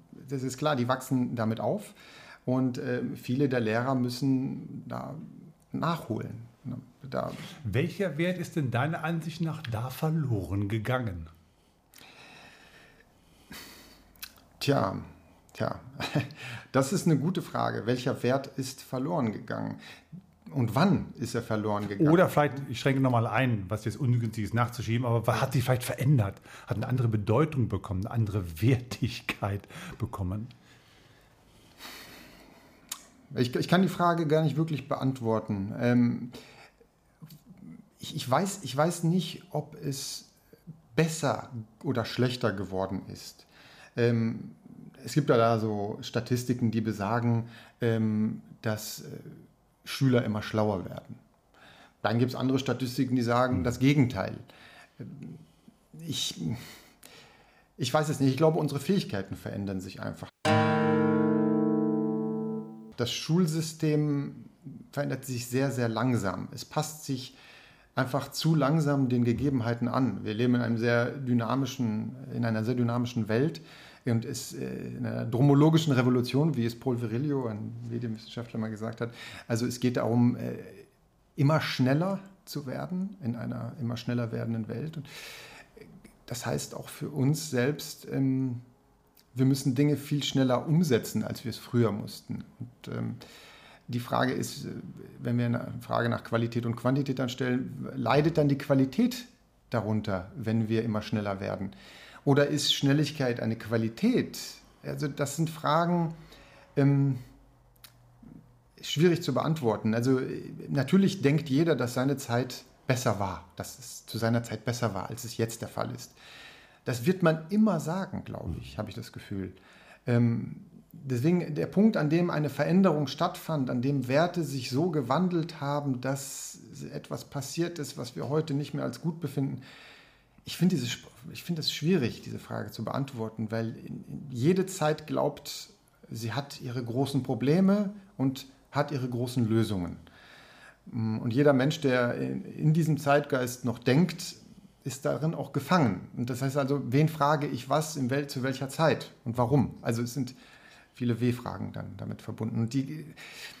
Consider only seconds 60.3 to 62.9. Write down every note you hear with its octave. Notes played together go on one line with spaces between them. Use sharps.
A2 D#3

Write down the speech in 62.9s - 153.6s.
Das Schulsystem verändert sich sehr, sehr langsam. Es passt sich einfach zu langsam den Gegebenheiten an. Wir leben in einem sehr dynamischen, in einer sehr dynamischen Welt und ist äh, in einer dromologischen Revolution, wie es Paul Virilio, ein Medienwissenschaftler, mal gesagt hat. Also es geht darum, äh, immer schneller zu werden in einer immer schneller werdenden Welt. Und das heißt auch für uns selbst, ähm, wir müssen Dinge viel schneller umsetzen, als wir es früher mussten. Und ähm, die Frage ist, äh, wenn wir eine Frage nach Qualität und Quantität anstellen, leidet dann die Qualität darunter, wenn wir immer schneller werden? Oder ist Schnelligkeit eine Qualität? Also das sind Fragen ähm, schwierig zu beantworten. Also äh, natürlich denkt jeder, dass seine Zeit besser war, dass es zu seiner Zeit besser war, als es jetzt der Fall ist. Das wird man immer sagen, glaube ich, habe ich das Gefühl. Ähm, deswegen der Punkt, an dem eine Veränderung stattfand, an dem Werte sich so gewandelt haben, dass etwas passiert ist, was wir heute nicht mehr als gut befinden. Ich finde find schwierig, diese Frage zu beantworten, weil jede Zeit glaubt, sie hat ihre großen Probleme und hat ihre großen Lösungen. Und jeder Mensch, der in diesem Zeitgeist noch denkt, ist darin auch gefangen. Und das heißt also, wen frage ich was in Welt, zu welcher Zeit und warum? Also es sind viele W-Fragen dann damit verbunden. Und die,